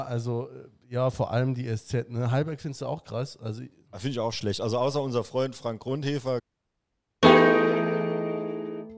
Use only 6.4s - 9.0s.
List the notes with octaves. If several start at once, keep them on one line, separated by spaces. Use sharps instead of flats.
E3 A3 B3 D#4 G4 G#4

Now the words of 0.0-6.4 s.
also ja, vor allem die SZ. Ne? Halberg findest du auch krass. Also Da Finde ich auch schlecht. Also außer unser Freund Frank Grundhefer,